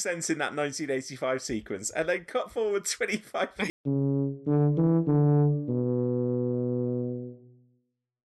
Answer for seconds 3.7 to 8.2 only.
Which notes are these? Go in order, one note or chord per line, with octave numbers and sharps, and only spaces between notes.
C#3
D3
E3
D3
B2